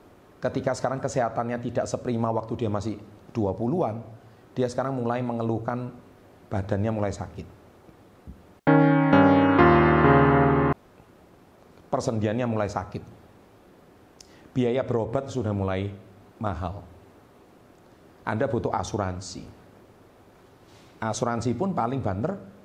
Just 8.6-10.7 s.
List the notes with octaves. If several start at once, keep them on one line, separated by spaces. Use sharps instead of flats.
D#3 C#4
G2 C#4
D#2 F4
C#3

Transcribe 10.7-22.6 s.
Persendiannya mulai sakit. Biaya berobat sudah mulai mahal. Anda butuh asuransi. Asuransi pun paling banter